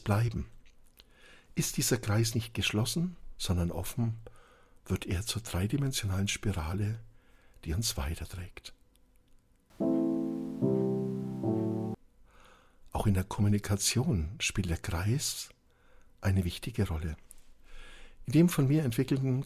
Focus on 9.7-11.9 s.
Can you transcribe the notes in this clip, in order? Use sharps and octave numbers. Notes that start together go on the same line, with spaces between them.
E3 A3 C4 E4
C3 E3 G3 C4 E4
A2 F#3 A3